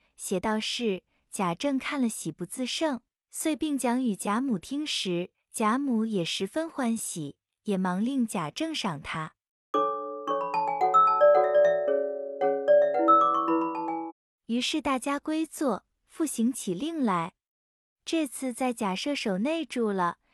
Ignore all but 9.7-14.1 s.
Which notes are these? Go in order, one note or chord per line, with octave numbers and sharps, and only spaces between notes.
D4 A4 C#5 D6
D4 A4 C#5 C#6
B5
A5
G#5
F#4 A4 C#5 F#5
E6
A5
D5
F#4 A4 C#5 F#5
E5
D5
E5
C#4 G#4 C#5
C#4 G#4 C#5 F#5
D5
E5
E4 B4 F#5
E6
D6
C#6
E4 B4 B5
B5
A5
G#5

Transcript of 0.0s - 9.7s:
写道是：贾政看了喜不自胜，遂并讲与贾母听时，贾母也十分欢喜，也忙令贾政赏他。